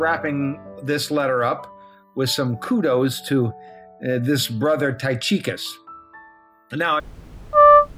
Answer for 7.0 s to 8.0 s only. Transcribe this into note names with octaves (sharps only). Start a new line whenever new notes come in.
D5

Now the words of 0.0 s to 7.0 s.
wrapping this letter up with some kudos to uh, this brother Tychicus. Now,